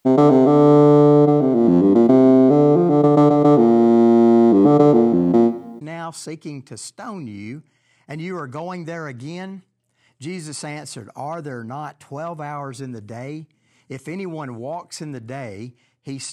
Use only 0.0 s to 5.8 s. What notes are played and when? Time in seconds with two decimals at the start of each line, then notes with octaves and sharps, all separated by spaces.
0.05 C3
0.17 D3
0.30 C3
0.46 D3
1.27 D3
1.41 C3
1.54 A#2
1.68 F2
1.81 G2
1.95 A#2
2.09 C3
2.50 D3
2.76 F3
2.90 D3
3.03 D3
3.17 D3
3.30 D3
3.44 D3
3.57 A#2
4.53 G2
4.66 D3
4.79 D3
4.93 A#2
5.13 F2
5.33 A#2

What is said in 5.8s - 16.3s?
now seeking to stone you, and you are going there again? Jesus answered, Are there not 12 hours in the day? If anyone walks in the day, he,